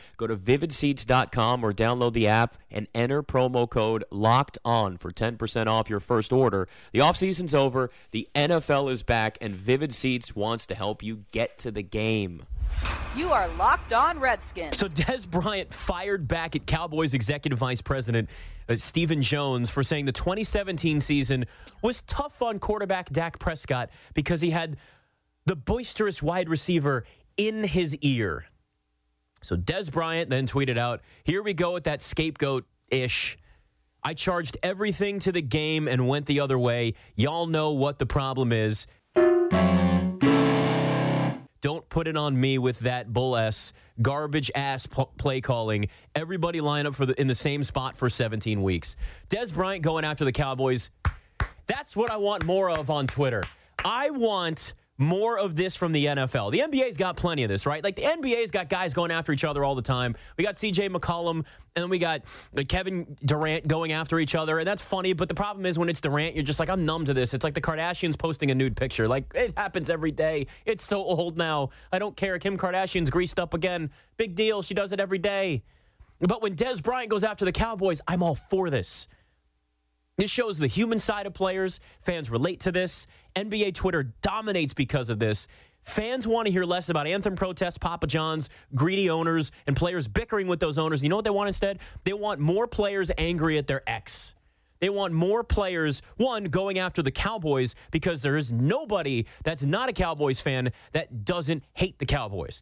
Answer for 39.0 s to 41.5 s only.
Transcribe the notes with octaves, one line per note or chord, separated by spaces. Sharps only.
F4 F#4 D#5
F2 F#3 E5
C3 E3 C#4 A4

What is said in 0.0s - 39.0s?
Go to vividseats.com or download the app and enter promo code LOCKED ON for 10% off your first order. The offseason's over, the NFL is back, and Vivid Seats wants to help you get to the game. You are Locked On Redskins. So Dez Bryant fired back at Cowboys executive vice president uh, Stephen Jones for saying the 2017 season was tough on quarterback Dak Prescott because he had the boisterous wide receiver in his ear. So Dez Bryant then tweeted out, "Here we go with that scapegoat ish." I charged everything to the game and went the other way. Y'all know what the problem is.